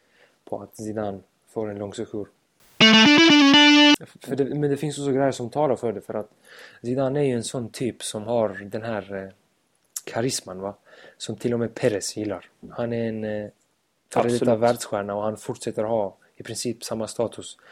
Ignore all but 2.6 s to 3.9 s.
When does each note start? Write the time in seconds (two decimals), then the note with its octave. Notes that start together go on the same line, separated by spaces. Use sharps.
2.82 A3
2.93 A3
3.06 D4
3.18 E4
3.30 D4
3.42 C#4
3.54 D4